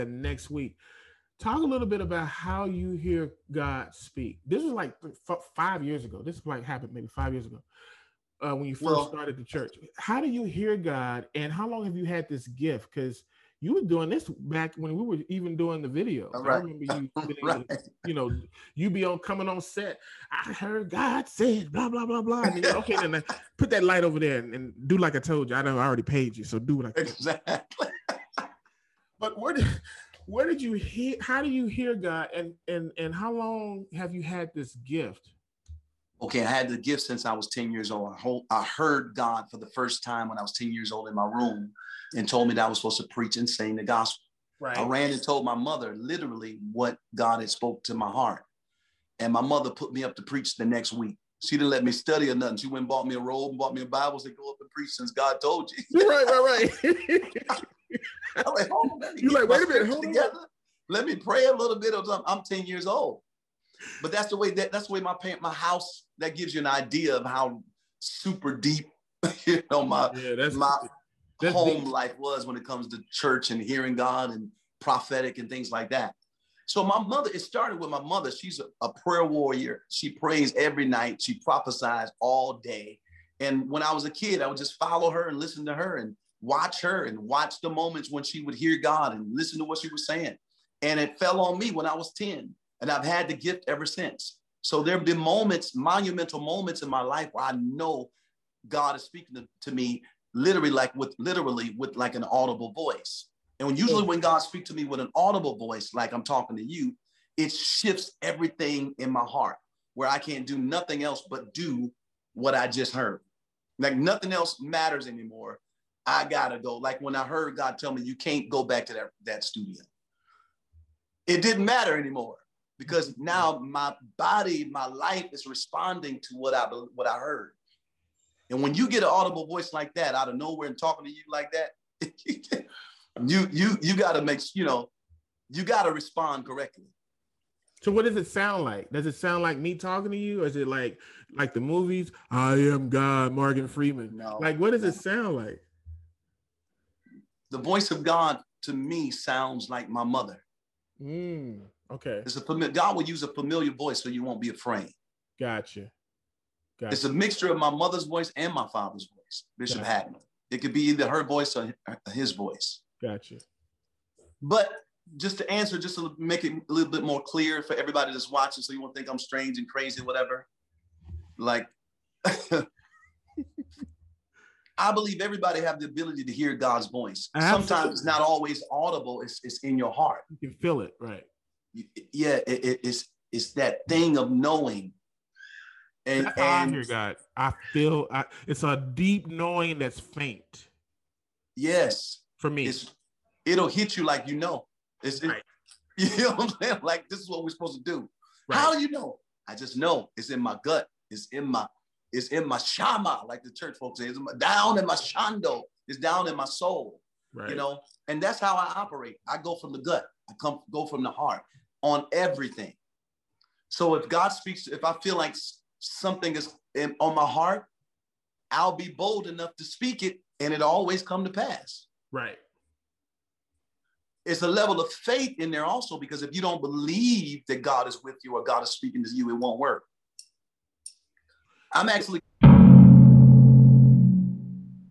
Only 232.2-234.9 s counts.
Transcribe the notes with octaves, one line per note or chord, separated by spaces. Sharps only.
C3 F#3 A3 A#3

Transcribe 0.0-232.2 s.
next week. Talk a little bit about how you hear God speak. This was like five years ago. This like happened maybe five years ago uh, when you first well, started the church. How do you hear God, and how long have you had this gift? Because you were doing this back when we were even doing the video. Right. I remember you, right. you know, you be on coming on set. I heard God said blah blah blah blah. And okay, then put that light over there and, and, do like I told you. I know I already paid you, so do what I exactly. but where did where did you hear how do you hear god and and and how long have you had this gift okay i had the gift since i was 10 years old i heard god for the first time when i was 10 years old in my room and told me that i was supposed to preach and sing the gospel right. i ran and told my mother literally what god had spoke to my heart and my mother put me up to preach the next week she didn't let me study or nothing. She went and bought me a robe and bought me a Bible. Said, "Go up and preach since God told you." right, right, right. I'm like, hold on, you like, wait a minute, hold together. On. Let me pray a little bit of something. I'm 10 years old. But that's the way that that's the way my parent, my house, that gives you an idea of how super deep, you know, my yeah, that's, my that's home deep. life was when it comes to church and hearing God and prophetic and things like that. So my mother, it started with my mother. She's a, a prayer warrior. She prays every night. She prophesies all day. And when I was a kid, I would just follow her and listen to her. And watch her and watch the moments when she would hear God and listen to what she was saying. And it fell on me when I was 10, and I've had the gift ever since. So there have been moments, monumental moments in my life where I know God is speaking to, to me literally like with literally with like an audible voice. And when usually when God speaks to me with an audible voice, like I'm talking to you, it shifts everything in my heart where I can't do nothing else but do what I just heard. Like nothing else matters anymore I gotta go. Like when I heard God tell me you can't go back to that, that studio. It didn't matter anymore because now my body, my life is responding to what I what I heard. And when you get an audible voice like that out of nowhere and talking to you like that, you you you gotta make you know you gotta respond correctly. So what does it sound like? Does it sound like me talking to you, or is it like like the movies? I am God, Morgan Freeman. No, like what does no. it sound like? The voice of God to me sounds like my mother. Mm, okay. It's a familiar, God will use a familiar voice so you won't be afraid. Gotcha. gotcha. It's a mixture of my mother's voice and my father's voice, Bishop gotcha. Haddon. It could be either her voice or his voice. Gotcha. But just to answer, just to make it a little bit more clear for everybody that's watching, so you won't think I'm strange and crazy, whatever. Like, I believe everybody have the ability to hear God's voice. Absolutely. Sometimes it's not always audible. It's, it's in your heart. You can feel it, right? Yeah, it, it, it's it's that thing of knowing. And, and I hear God. I feel I, it's a deep knowing that's faint. Yes, for me, it's, it'll hit you like you know. It's right. it, you know what I'm saying? Like this is what we're supposed to do. Right. How do you know? I just know it's in my gut. It's in my it's in my shama, like the church folks say. It's down in my shando. It's down in my soul. Right. You know, and that's how I operate. I go from the gut. I come go from the heart on everything. So if God speaks, if I feel like something is in, on my heart, I'll be bold enough to speak it, and it always come to pass. Right. It's a level of faith in there also because if you don't believe that God is with you or God is speaking to you, it won't work. I'm actually